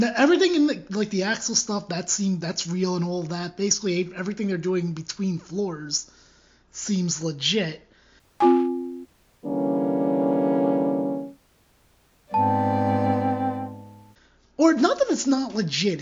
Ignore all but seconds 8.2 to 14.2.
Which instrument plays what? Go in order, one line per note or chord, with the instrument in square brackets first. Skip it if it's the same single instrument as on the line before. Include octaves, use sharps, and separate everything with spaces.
[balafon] C4 F4 G#5
[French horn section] D3 E3 G3 A#3 C#4
[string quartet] G#2 B3 D5 [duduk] C4 [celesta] A5